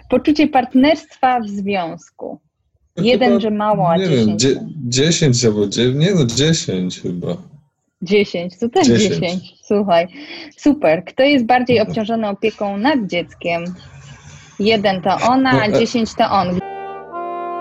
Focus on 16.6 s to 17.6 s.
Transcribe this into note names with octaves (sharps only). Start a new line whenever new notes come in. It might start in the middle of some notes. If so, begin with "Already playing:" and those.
Already playing: E2 E3 A#3 D4 G4
A#2 G3 C4 F4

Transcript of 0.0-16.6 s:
Poczucie partnerstwa w związku. Jeden, chyba, że mało, a Nie 10. wiem, dzie- dziesięć albo dziewięć, nie no, dziesięć chyba. 10, to też 10. 10. Słuchaj, super. Kto jest bardziej obciążony opieką nad dzieckiem? Jeden to ona, a No, e- 10 to on.